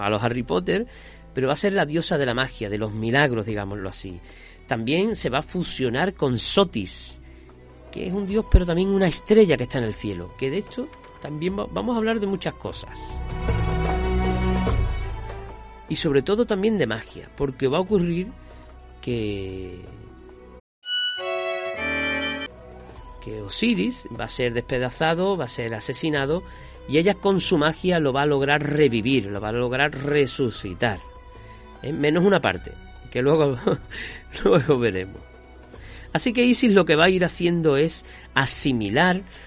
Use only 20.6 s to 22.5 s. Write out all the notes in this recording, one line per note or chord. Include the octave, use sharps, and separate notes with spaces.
F#6
F#4 C#5 E5
D#2 C#4 A4 D5 G6